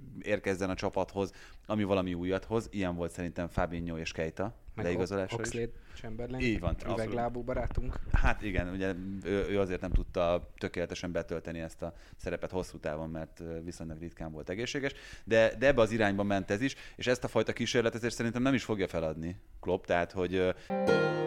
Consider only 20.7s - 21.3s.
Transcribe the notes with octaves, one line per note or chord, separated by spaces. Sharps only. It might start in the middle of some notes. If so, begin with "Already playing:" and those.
Already playing: G3 C4
D#3 F4 A#4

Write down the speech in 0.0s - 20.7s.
érkezzen a csapathoz, ami valami újat hoz. Ilyen volt szerintem Fabinho és Keita meg leigazolásra Oxlade Chamberlain, Így van. üveglábú barátunk. Hát igen, ugye ő, ő azért nem tudta tökéletesen betölteni ezt a szerepet hosszú távon, mert viszonylag ritkán volt egészséges, de, de ebbe az irányba ment ez is, és ezt a fajta kísérletezést szerintem nem is fogja feladni Klopp, tehát hogy